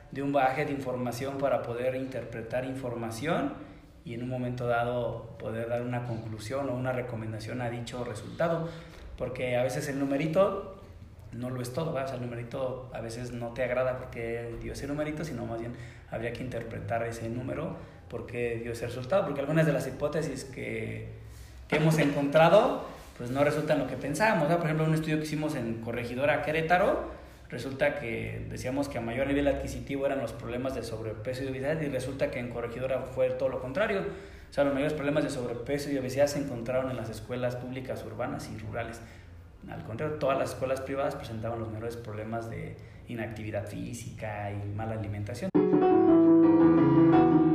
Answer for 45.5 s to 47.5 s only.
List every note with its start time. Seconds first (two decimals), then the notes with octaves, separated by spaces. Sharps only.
45.55 F#3 G#4
45.73 F#3
45.81 F#4
45.90 A2
46.07 E3 E4
46.26 E3
46.43 G#2
46.60 E2
46.77 C#3
46.95 E3
47.12 E2 F#4
47.31 D#3